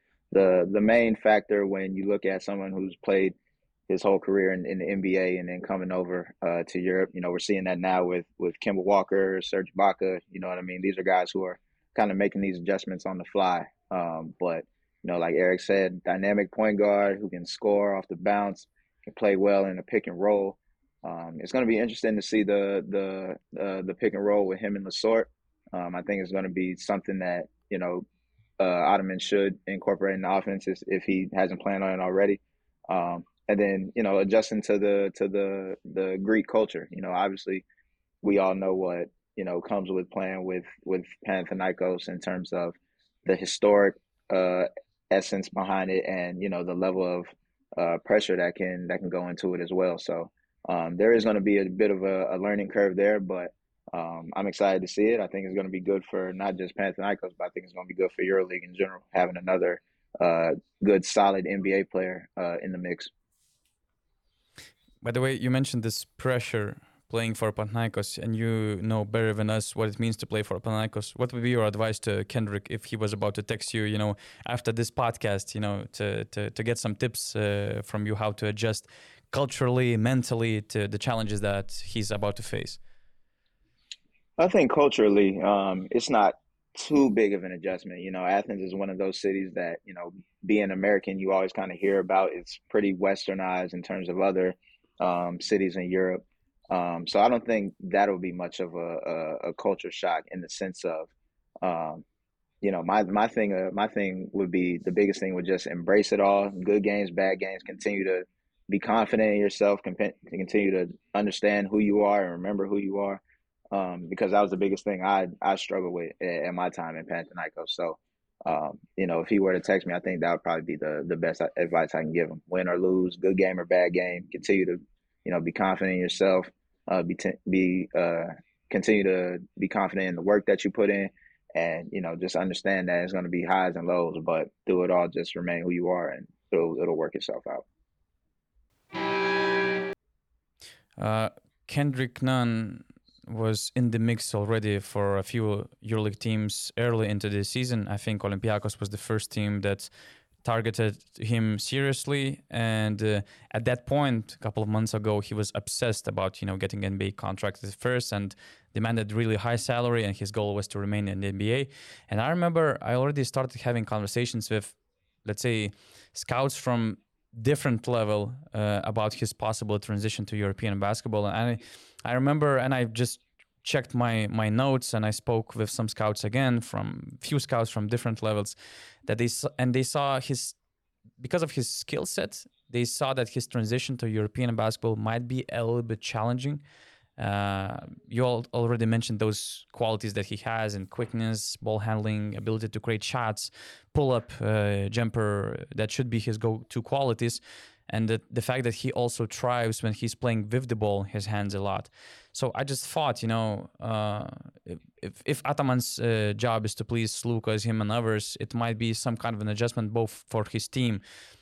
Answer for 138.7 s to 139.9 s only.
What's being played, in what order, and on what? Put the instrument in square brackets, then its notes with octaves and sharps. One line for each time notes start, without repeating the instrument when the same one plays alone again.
[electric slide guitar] F#3 D#4 [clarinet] E4 [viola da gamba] G4 [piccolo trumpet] G#5